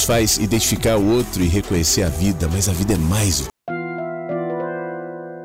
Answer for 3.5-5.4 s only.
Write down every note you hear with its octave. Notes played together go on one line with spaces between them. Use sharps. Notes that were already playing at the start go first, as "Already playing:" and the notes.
E3 B3 F4 F5
E5
E3 B3 F4 D5
B4
C5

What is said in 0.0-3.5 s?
faz identificar o outro e reconhecer a vida, mas a vida é mais do